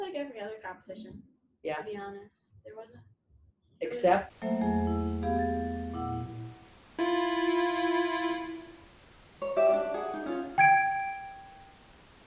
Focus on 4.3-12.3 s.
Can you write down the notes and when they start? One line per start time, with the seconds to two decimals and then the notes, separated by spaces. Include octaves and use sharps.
4.42 F#3 A3 A#3 A4 C5 E5
4.61 E2 F#3 A3 G#4
4.87 E4
5.22 B3 G4 G#4 F5
5.39 A6
5.94 A#2 E4 F#5
6.99 E4 F4
9.42 C#5
9.56 G4 D5 E5
9.69 D4 F4 G4 D5
9.94 G#4 F#5
10.14 D#4
10.26 C#4 F4
10.58 G5 G#6 D7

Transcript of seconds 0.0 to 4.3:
like every other competition. Yeah. To be honest, there wasn't. Except